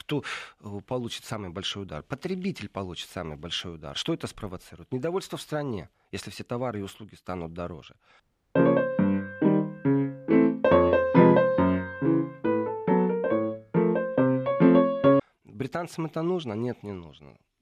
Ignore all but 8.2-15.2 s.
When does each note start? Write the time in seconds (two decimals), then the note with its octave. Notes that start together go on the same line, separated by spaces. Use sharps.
8.55 C#3 F3 A#3 C5
8.65 C#5
8.77 C5
8.99 G2
9.42 D#3 G3
9.85 C#3
10.28 E3 A3 C4
10.64 C5
10.71 F2 C#5
10.93 C5
11.14 C3 F3 G#3 B4
11.36 C5
11.58 F#2
12.02 C#3 E3
12.44 A2 B4
12.66 A4
12.87 F#3 B3 A4
13.09 A#4
13.24 C5
13.30 A2 C#5
13.74 F3 A3 A#4
13.95 C5
14.18 C3 C5
14.46 C#5
14.60 F3 A3 C4
14.75 C#5
15.04 C#3 C#5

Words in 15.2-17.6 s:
Британцам это нужно? Нет, не нужно.